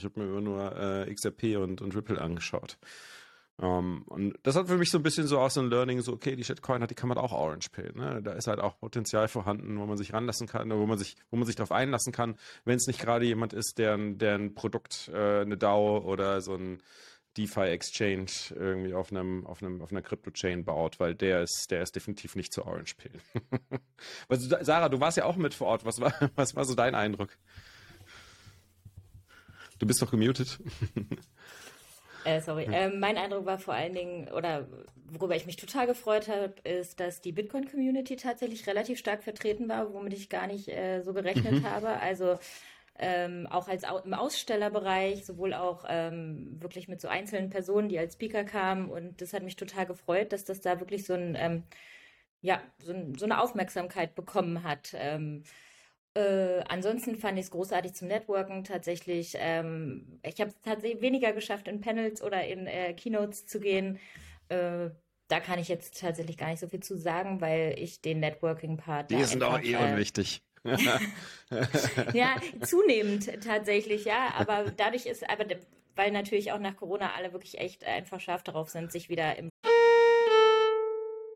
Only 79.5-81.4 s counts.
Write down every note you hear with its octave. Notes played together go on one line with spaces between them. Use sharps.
A#4
A4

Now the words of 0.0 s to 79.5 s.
Ich habe mir immer nur äh, XRP und, und Ripple angeschaut. Um, ähm, und das hat für mich so ein bisschen so aus so ein Learning, so okay, die Shitcoin hat, die kann man auch Orange pillen. Ne? Da ist halt auch Potenzial vorhanden, wo man sich ranlassen kann, wo man sich, wo man sich darauf einlassen kann, wenn es nicht gerade jemand ist, der, der ein Produkt, äh, eine DAO oder so ein DeFi Exchange irgendwie auf einem auf einem auf einer Crypto Chain baut, weil der ist der ist definitiv nicht zu Orange Pill. also, Sarah, du warst ja auch mit vor Ort. Was war was war so dein Eindruck? Du bist doch gemutet. Äh, sorry. Ähm, mein Eindruck war vor allen Dingen, oder worüber ich mich total gefreut habe, ist, dass die Bitcoin-Community tatsächlich relativ stark vertreten war, womit ich gar nicht äh, so gerechnet mhm. habe. Also ähm, auch als im Ausstellerbereich, sowohl auch ähm, wirklich mit so einzelnen Personen, die als Speaker kamen. Und das hat mich total gefreut, dass das da wirklich so ein ähm, ja so, ein, so eine Aufmerksamkeit bekommen hat. Ähm, äh, ansonsten fand ich es großartig zum Networken tatsächlich. Ähm, ich habe es tatsächlich weniger geschafft, in Panels oder in äh, Keynotes zu gehen. Äh, da kann ich jetzt tatsächlich gar nicht so viel zu sagen, weil ich den Networking-Part. Die sind auch eh äh, unwichtig. Ja, zunehmend tatsächlich, ja. Aber dadurch ist, aber weil natürlich auch nach Corona alle wirklich echt einfach scharf darauf sind, sich wieder im